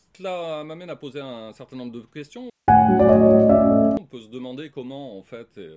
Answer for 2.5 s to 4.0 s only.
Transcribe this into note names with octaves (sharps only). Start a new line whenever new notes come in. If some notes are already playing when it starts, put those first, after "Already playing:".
A2 F#5 G#5
F#3
D5
A2 C#5 D#5
A2
C#4 D5 E5
A3